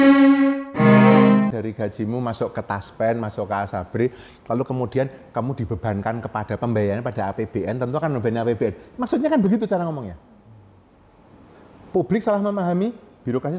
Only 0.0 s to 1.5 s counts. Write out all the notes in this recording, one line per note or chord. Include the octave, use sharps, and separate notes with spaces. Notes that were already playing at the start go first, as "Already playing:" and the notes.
Already playing: C#4
C3 D#3 G#3
C4